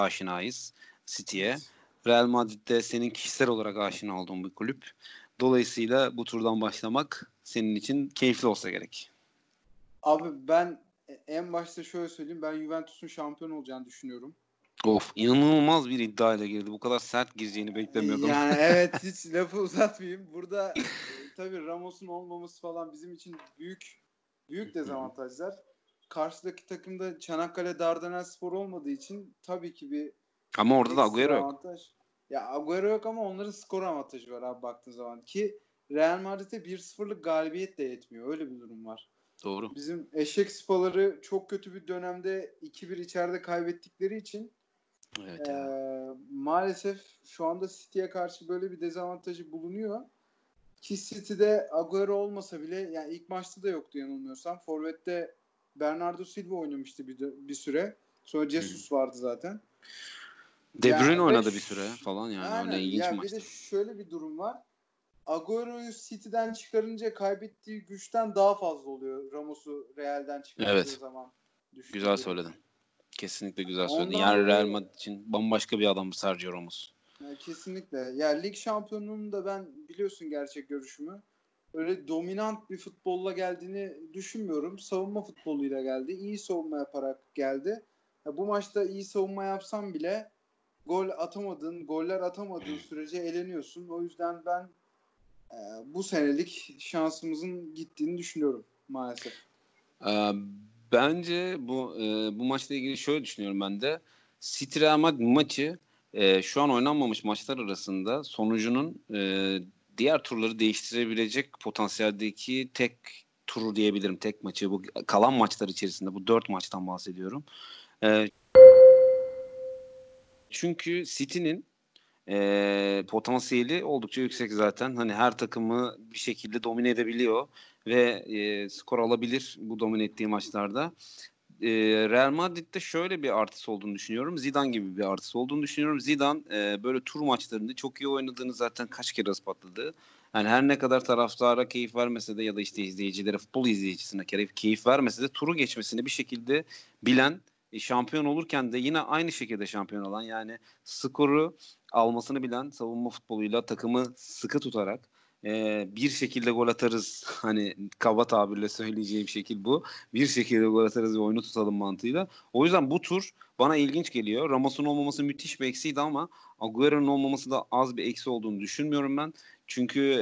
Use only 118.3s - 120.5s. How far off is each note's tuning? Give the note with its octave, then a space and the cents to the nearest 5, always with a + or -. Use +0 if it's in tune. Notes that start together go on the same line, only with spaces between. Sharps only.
C5 -15